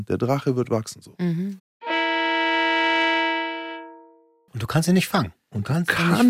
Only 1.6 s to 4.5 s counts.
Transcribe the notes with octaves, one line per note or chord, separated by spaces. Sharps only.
E4 A#4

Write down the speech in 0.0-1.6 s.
Der Drache wird wachsen. So. Mhm.